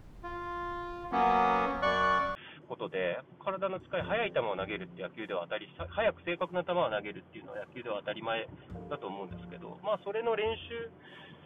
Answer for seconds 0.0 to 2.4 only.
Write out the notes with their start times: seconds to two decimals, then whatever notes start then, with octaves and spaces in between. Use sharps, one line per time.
0.23 F4
1.12 F#3 A#3 B3 C#4
1.82 F#2 D5 C#6 F#6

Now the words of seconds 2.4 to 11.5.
ことで、体の使い、速い球を投げるって野球では当たり、速く正確な球を投げるっていうのは野球では当たり前だと思うんですけど、まあ、それの練習